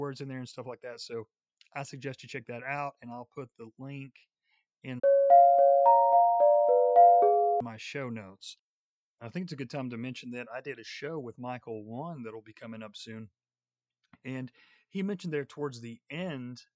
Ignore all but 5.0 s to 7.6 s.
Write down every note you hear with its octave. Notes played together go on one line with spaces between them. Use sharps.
C#5
F5
C#5
A#5
F5
D5
B4
F5
G#4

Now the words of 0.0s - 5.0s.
words in there and stuff like that. So I suggest you check that out, and I'll put the link in